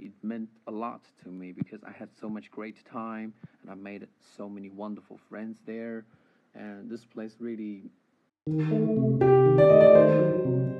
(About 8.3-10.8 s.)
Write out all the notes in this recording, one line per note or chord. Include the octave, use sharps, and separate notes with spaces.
D#3
A3
C3
C3 G4
D#3
D5
A3 D#5
D5
D#3 C5
F#3
C3